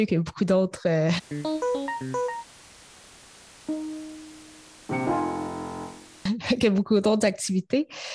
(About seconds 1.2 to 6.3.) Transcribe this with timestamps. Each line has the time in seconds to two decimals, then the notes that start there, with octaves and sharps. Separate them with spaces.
1.31 D3
1.45 D#4
1.62 B4
1.75 C#4
1.88 A#5
2.01 C3
2.14 B4
2.28 A#5
3.69 D#4
4.89 A#1 C3 C#7
5.06 F1 D#4 F4 G#5